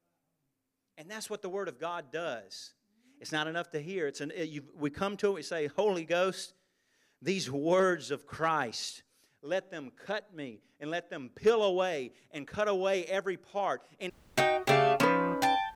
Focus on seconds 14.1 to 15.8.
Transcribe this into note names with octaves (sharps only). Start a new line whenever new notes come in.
D#4 F#4 D#5 G5
C#3 A3 G4 D5 F5
F3 C#4 D#4 B4
G5 A5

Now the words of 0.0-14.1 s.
And that's what the Word of God does. It's not enough to hear. It's an, it, we come to it, we say, Holy Ghost, these words of Christ, let them cut me and let them peel away and cut away every part and